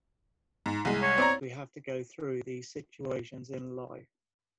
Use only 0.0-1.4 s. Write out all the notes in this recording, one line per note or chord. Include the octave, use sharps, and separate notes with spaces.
G#2
C2 G#3
C#5
C4 D5 A#5